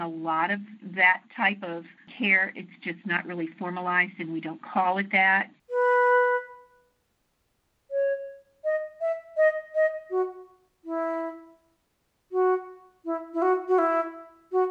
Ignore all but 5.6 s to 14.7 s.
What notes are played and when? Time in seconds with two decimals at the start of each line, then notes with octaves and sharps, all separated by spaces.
5.70 B4
7.91 C#5
8.64 D#5
9.01 E5
9.37 D#5
9.75 D#5
10.10 F#4
10.84 E4
12.32 F#4
13.05 E4
13.34 E4
13.42 F#4
13.68 F#4
13.78 E4
14.52 F#4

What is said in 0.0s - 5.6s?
a lot of that type of care. It's just not really formalized and we don't call it that.